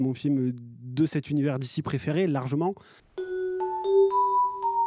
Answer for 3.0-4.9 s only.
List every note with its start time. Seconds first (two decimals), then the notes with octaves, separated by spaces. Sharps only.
3.18 F#4
3.60 A5
3.84 G4
4.11 B5
4.63 A#5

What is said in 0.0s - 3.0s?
mon film de cet univers d'ici préféré, largement.